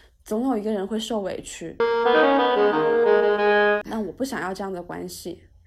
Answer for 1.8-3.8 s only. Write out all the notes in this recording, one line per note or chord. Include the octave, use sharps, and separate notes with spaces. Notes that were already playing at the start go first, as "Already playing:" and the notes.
Already playing: A#3
B3
D#4
C#4
B3
G#3
D#3 A#3
G#3
G#3
G#3